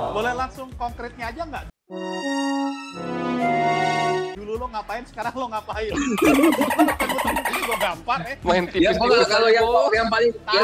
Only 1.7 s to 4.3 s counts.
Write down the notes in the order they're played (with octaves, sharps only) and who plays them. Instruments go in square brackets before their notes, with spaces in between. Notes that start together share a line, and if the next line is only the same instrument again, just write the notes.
[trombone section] F#3 E4 F#4 [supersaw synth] A#5
[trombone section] C#4
[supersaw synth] E6
[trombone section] C#2 G#2 F3 [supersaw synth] B3
[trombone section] D#2 A2 D#3 [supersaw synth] F#4 A#5 [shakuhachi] F5